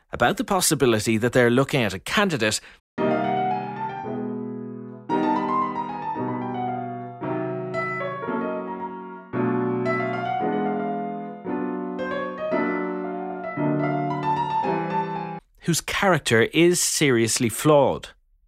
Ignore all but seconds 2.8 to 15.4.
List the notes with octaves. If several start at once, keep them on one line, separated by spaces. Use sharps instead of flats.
C3 D#3 G3 A#3 D#5
F5
F#5
F#5
G#5
G#5
A5
G5
B2 G#3 B3 E4
D#3 G3 B3 D#4 A#5
A5
B5
C6
B5
A#5
G#5
A5
B2 G3 B3 D#4 A#5
B5
G5
F#5
F5
C3 D#3 F#3
E5
C#5
A#4
F#3 A#3 C#4 E4 A4
D#5
A#5
A#5
B2 F#3 A3 D4 F4
E5
F5
F5
F#5
E3 G#3 B3 D4 F4
F#5
F5
F5
F#3 B3 D4 F4
C5
C#5
D#5
F#3 A#3 D4 F4 E5
F5
F#5
F5
E5
D3 F#3 A#3 D4 F4 D#5
E5
F5
B5
A5
A#5
A5
E3 G3 C4 G#5
A5
G#5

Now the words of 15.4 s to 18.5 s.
whose character is seriously flawed.